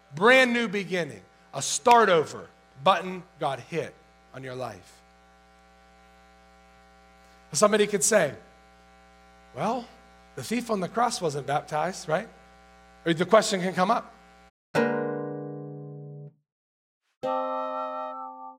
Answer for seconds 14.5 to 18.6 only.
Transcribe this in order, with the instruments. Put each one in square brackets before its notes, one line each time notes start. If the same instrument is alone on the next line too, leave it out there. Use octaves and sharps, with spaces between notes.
[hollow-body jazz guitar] D3 G#3 A#3 A#4 B4
[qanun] C4 [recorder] D#5 [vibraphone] G5 A5 D6 [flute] E6